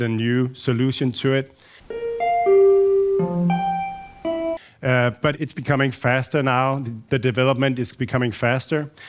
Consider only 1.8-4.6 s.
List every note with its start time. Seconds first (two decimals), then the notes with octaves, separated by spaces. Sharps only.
1.90 A#4
2.20 F5
2.46 G4
3.19 F3
3.50 G5
4.25 E4